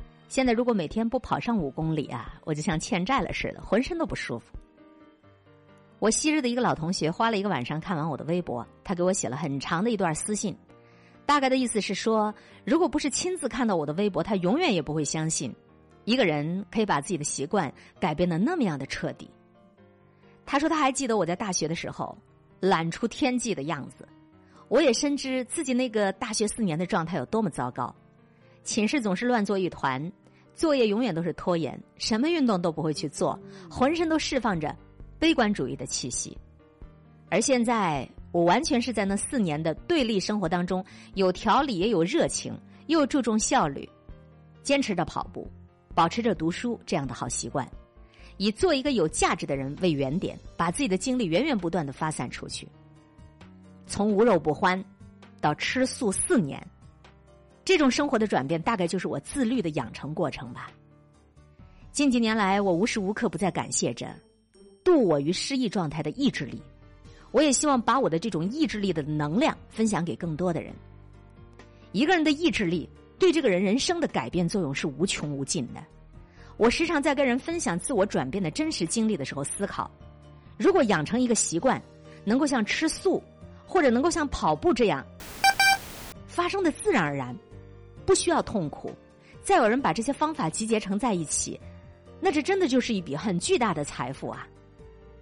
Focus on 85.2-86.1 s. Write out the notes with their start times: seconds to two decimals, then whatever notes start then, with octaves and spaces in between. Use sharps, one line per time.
85.44 G5
85.59 G5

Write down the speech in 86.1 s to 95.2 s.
发生的自然而然，不需要痛苦，再有人把这些方法集结成在一起，那这真的就是一笔很巨大的财富啊！